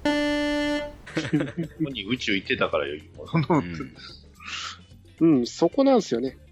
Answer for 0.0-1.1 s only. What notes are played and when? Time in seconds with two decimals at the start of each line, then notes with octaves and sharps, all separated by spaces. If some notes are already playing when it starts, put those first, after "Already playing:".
0.05 D4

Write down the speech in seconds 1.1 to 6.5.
トニー宇宙行ってたからよりも。うんうん、そこなんですよね。